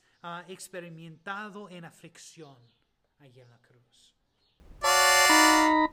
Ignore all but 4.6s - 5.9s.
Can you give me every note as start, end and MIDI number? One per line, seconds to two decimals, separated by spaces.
4.84 5.73 66
4.84 5.25 73
4.84 5.73 74
4.84 5.73 77
4.84 5.25 81
5.30 5.85 63
5.30 5.85 82
5.30 5.85 83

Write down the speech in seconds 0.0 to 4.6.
ah, experimentado en aflicción allí en la cruz.